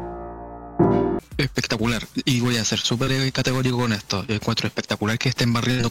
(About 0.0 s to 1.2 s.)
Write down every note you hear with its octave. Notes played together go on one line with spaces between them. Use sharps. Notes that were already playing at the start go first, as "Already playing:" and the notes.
Already playing: A#1 A#2
A#1 A#2 G3 B3 D#4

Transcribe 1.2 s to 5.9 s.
espectacular, y voy a ser súper categórico con esto, yo encuentro espectacular que estén barriendo